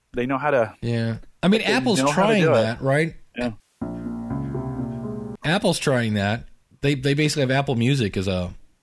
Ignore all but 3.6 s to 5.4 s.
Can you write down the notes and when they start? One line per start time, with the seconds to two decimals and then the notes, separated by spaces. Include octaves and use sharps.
3.81 A#1
4.05 A#2
4.30 C#2
4.54 C3
4.78 A#2
5.03 G#3